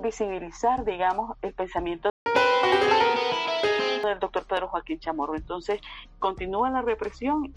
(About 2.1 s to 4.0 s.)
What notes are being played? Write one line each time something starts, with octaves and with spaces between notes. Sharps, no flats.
A#4
C4 B4
F#4
G4
G#4
C4 A4
B3 A#4
B3
E4
E4
D#4 G#4
C4